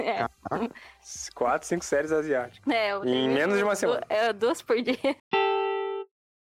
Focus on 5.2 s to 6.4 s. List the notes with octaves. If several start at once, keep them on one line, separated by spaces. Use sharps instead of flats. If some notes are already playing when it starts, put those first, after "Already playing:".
G4 A4